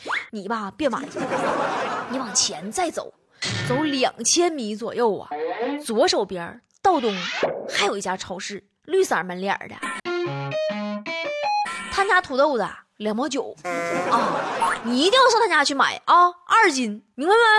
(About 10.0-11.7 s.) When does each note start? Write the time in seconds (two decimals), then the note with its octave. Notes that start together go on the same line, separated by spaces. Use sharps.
10.06 F4
10.26 C#3
10.52 D#5
10.70 G#3
11.07 E4
11.26 D5
11.44 G#5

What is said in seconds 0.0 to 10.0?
你吧别买，你往前再走，走两千米左右啊，左手边道东还有一家超市，绿色门脸的，